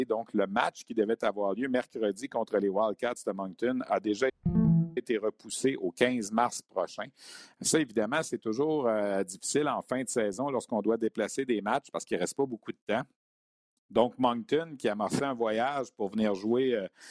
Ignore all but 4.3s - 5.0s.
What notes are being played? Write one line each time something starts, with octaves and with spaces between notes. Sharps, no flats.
F3
A3
E3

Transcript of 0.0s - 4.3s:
Donc, le match qui devait avoir lieu mercredi contre les Wildcats de Moncton a déjà